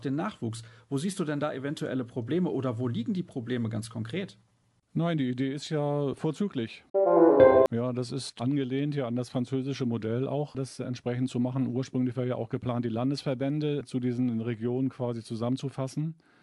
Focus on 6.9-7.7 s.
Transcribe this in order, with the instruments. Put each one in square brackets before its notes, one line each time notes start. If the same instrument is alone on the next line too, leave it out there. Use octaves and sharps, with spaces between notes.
[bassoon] G3
F3
E3
C#3
[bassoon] C3 [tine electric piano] C5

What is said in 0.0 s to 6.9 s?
den Nachwuchs. Wo siehst du denn da eventuelle Probleme oder wo liegen die Probleme ganz konkret? Nein, die Idee ist ja vorzüglich.